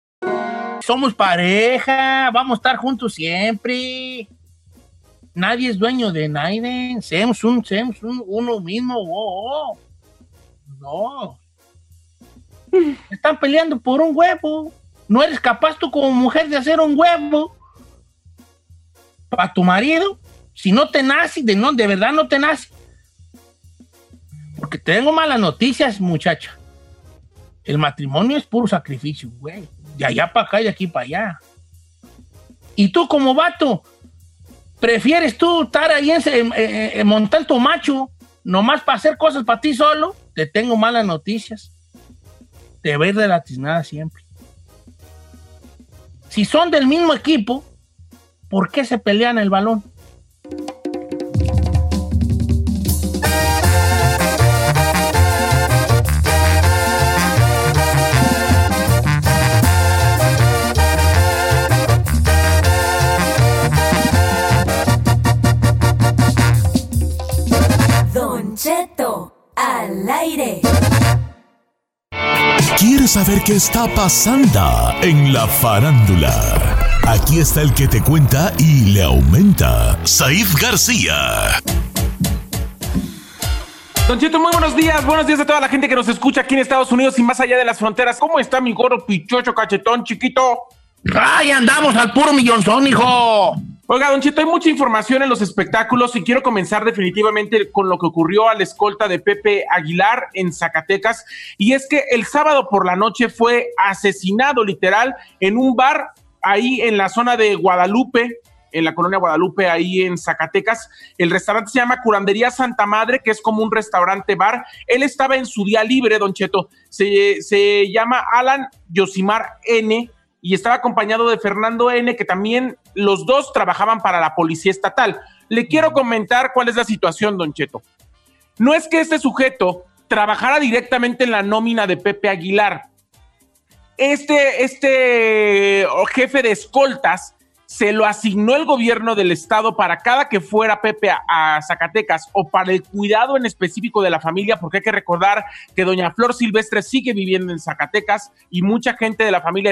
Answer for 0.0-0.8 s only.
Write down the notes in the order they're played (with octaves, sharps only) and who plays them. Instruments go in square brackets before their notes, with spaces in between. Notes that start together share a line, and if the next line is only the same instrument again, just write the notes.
[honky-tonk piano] G#3 F#4 [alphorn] A#3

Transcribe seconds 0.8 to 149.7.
somos pareja, vamos a estar juntos siempre. Nadie es dueño de nadie. Seamos, un, seamos un- uno mismo. oh, oh. No. Están peleando por un huevo. No eres capaz tú como mujer de hacer un huevo para tu marido. Si no te nace, de, no, de verdad no te nace. Porque tengo malas noticias, muchacha. El matrimonio es puro sacrificio, güey. De allá para acá y de aquí para allá. Y tú como vato, ¿prefieres tú estar ahí en, en- en- macho nomás para hacer cosas para ti solo? Te tengo malas noticias. Te va a ir de la tiznada siempre. Si son del mismo equipo, ¿por qué se pelean el balón? Al aire. ¿Quieres saber qué está pasando en la farándula? Aquí está el que te cuenta y le aumenta, Saif García. Don Cheto, muy buenos días. Buenos días a toda la gente que nos escucha aquí en Estados Unidos y más allá de las fronteras. ¿Cómo está mi gordo pichocho cachetón chiquito? ¡Ay, andamos al puro millonzón, hijo! Oiga, Don Cheto, hay mucha información en los espectáculos y quiero comenzar definitivamente con lo que ocurrió a la escolta de Pepe Aguilar en Zacatecas. Y es que el sábado por la noche fue asesinado literal en un bar ahí en la zona de Guadalupe, en la colonia Guadalupe, ahí en Zacatecas. El restaurante se llama Curandería Santa Madre, que es como un restaurante bar. Él estaba en su día libre, Don Cheto. Se, se llama Alan Yosimar N y estaba acompañado de Fernando N, que también los dos trabajaban para la policía estatal. Le quiero comentar cuál es la situación, Don Cheto. No es que este sujeto trabajara directamente en la nómina de Pepe Aguilar. Este, este jefe de escoltas se lo asignó el gobierno del estado para cada que fuera Pepe a, a, Zacatecas o para el cuidado en específico de la familia, porque hay que recordar que doña Flor Silvestre sigue viviendo en Zacatecas y mucha gente de la familia